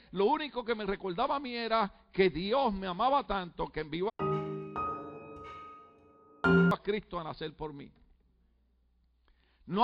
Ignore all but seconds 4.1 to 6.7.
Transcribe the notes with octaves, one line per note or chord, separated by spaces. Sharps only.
D#3 G#3 D#4 G4 D#6
D#6
F3 C4 G4 F6